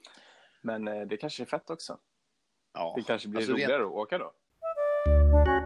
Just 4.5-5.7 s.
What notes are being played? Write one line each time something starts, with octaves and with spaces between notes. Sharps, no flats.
E5
D5
D2
D4
C#4 F#4